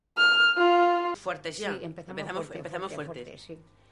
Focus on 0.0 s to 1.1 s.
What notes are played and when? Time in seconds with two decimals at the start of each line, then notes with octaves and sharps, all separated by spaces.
0.18 F6
0.58 F4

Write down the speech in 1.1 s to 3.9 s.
fuertes ya. Sí, empezamos, empezamos, fuerte, empezamos fuerte, fuertes. fuerte, sí.